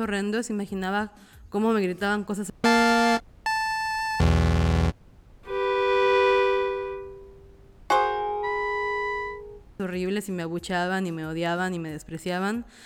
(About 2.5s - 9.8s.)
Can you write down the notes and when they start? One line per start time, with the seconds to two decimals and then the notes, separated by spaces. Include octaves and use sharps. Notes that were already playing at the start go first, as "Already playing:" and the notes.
2.64 A#3 F5 A5
3.46 A5
4.20 B1 E2
5.48 G4 B4
7.90 F#4 G#4 A#4 C5 G#5
8.44 B5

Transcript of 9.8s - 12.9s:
horribles y me abuchaban y me odiaban y me despreciaban.